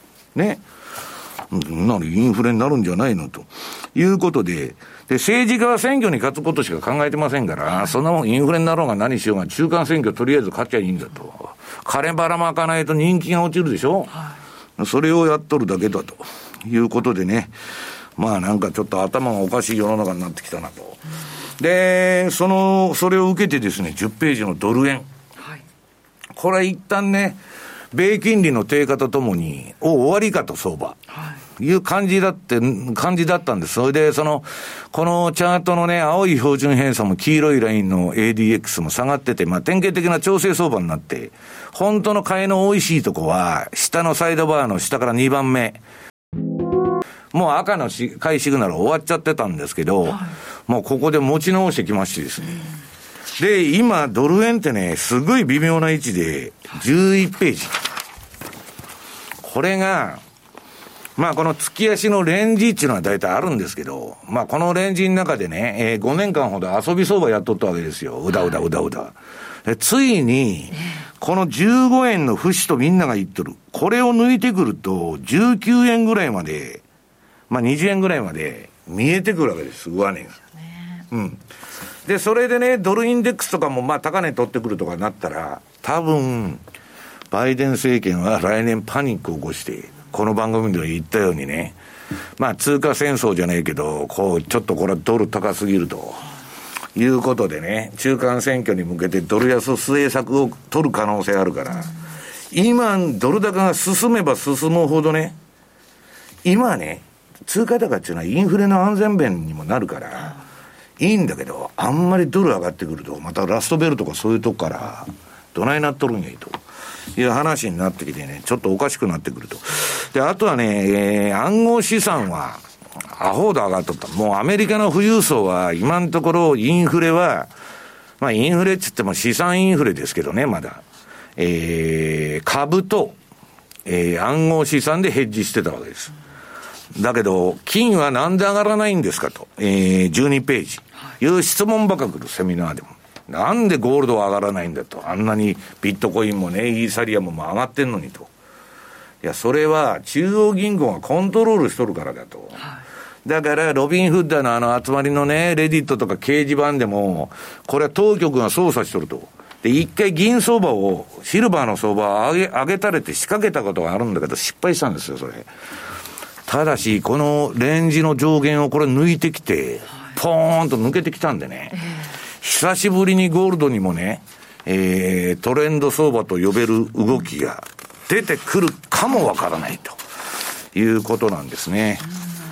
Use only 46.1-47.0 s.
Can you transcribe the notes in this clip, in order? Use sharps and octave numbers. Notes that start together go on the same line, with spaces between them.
E3 G#3 C4
F4
F#4
F4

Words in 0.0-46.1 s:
ね。なのインフレになるんじゃないのということで、で、政治家は選挙に勝つことしか考えてませんから、そんなもんインフレになろうが何しようが、中間選挙とりあえず勝っちゃいいんだと。金ばらまかないと人気が落ちるでしょ、はい、それをやっとるだけだということでね、まあなんかちょっと頭がおかしい世の中になってきたなと。うん、で、その、それを受けてですね、10ページのドル円。はい、これ一旦ね、米金利の低下とともに、お、終わりかと相場。はいいう感じだって、感じだったんです。それで、その、このチャートのね、青い標準偏差も黄色いラインの ADX も下がってて、まあ、典型的な調整相場になって、本当の買いの美味しいとこは、下のサイドバーの下から2番目。